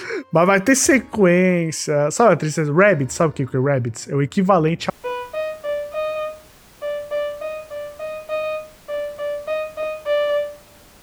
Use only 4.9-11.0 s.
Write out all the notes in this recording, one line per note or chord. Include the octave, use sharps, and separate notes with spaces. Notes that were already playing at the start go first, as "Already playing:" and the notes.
B4
D#5
D5
D#5
D5
D5
D#5
D5
D#5
D#5
D5
D5
D#5
D#5
D5